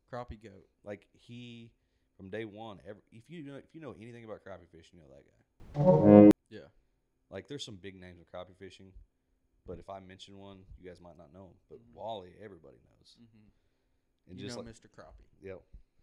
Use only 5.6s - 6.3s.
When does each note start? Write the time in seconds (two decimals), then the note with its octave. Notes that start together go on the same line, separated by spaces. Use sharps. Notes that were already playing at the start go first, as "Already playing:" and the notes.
5.77 D3
5.83 F#3
5.90 D#3
5.96 G#2